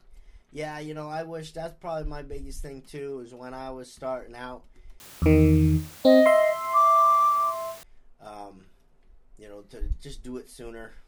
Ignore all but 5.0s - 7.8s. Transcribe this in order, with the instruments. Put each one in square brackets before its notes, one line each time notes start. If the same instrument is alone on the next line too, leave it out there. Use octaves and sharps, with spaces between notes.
[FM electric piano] E2 D#3
[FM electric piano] C4 [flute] D#5
[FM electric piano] E5 C6
[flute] D6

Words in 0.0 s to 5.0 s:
Yeah, you know, I wish that's probably my biggest thing too. Is when I was starting out,